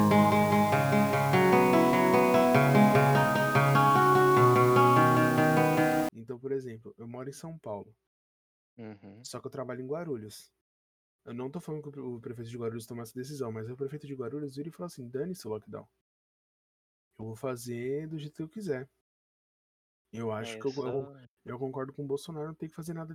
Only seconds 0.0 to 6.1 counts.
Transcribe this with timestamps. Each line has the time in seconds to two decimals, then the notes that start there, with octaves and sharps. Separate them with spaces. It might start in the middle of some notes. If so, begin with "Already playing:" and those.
Already playing: G#2 D#3
0.11 G#3
0.32 G#3
0.52 G#3
0.72 C#3
0.92 G#3
1.13 C#3
1.33 F#3
1.52 B3
1.73 E4
1.93 F#3
2.14 B3
2.34 E4
2.54 C#3
2.75 G#3
2.95 C#3
3.15 D#4
3.35 D#4
3.55 C#3
3.75 C#4
3.95 F#4
4.15 F#4
4.37 B2
4.56 B2
4.76 C#4
4.96 D#3
5.17 D#3
5.38 D#3
5.57 B3
5.77 D#3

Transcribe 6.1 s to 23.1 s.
Então, por exemplo, eu moro em São Paulo. Uhum. Só que eu trabalho em Guarulhos. Eu não tô falando que o prefeito de Guarulhos tomou essa decisão, mas o prefeito de Guarulhos vira e fala assim: dane-se o lockdown. Eu vou fazer do jeito que eu quiser. Eu acho que eu, eu, eu, concordo com o Bolsonaro, não tem que fazer nada